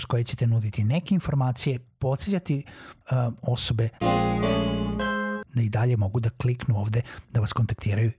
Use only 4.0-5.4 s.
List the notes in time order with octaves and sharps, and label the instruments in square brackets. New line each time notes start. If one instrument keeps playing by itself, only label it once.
[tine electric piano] A#1 [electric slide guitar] G#3 [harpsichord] C4 D4 F4
[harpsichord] A3 C#4 D5
[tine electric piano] C5 G6 [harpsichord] E5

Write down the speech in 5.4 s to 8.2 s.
da i dalje mogu da kliknu ovde da vas kontaktiraju